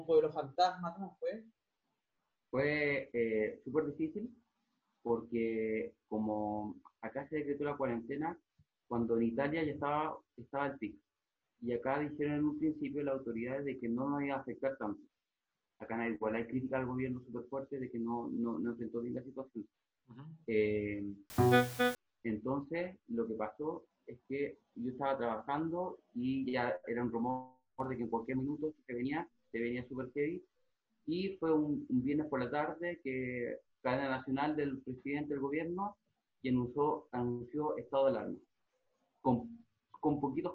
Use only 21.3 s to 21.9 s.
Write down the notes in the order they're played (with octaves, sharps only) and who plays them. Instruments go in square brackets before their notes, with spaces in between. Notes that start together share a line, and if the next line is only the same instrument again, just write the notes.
[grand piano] B2
[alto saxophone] B3
B3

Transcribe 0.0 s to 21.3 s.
un pueblo fantasma? ¿Cómo fue? Fue eh, súper difícil porque como acá se decretó la cuarentena, cuando en Italia ya estaba, estaba el pico. Y acá dijeron en un principio las autoridades de que no nos iba a afectar tanto. Acá igual hay crítica al gobierno súper fuerte de que no, no, no enfrentó bien la situación. Eh,